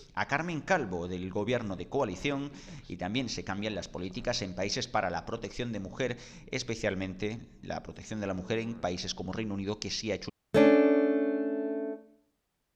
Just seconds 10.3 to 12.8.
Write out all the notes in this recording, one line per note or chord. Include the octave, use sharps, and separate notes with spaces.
A3 C#4 D4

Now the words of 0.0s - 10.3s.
a Carmen Calvo del gobierno de coalición y también se cambian las políticas en países para la protección de mujer, especialmente la protección de la mujer en países como Reino Unido que sí ha hecho